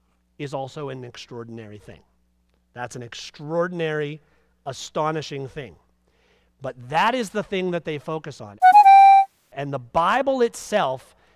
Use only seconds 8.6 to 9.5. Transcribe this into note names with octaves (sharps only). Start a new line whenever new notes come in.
F#5
G#5
G5